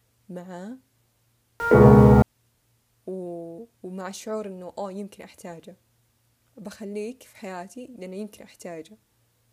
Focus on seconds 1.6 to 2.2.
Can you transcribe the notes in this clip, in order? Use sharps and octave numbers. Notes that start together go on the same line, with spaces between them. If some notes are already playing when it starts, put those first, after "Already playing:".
Already playing: A#4
C#2 B2 G#3 B3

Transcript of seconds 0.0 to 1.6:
معاه